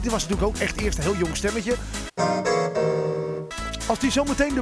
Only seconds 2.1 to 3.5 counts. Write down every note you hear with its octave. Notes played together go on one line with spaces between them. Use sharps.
B1 G2 D#4 F4 G4
D3 E3 A#3 C#4 G#4 C#5
A1 D2 D#3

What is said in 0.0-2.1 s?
Die was natuurlijk ook echt eerst een heel jong stemmetje.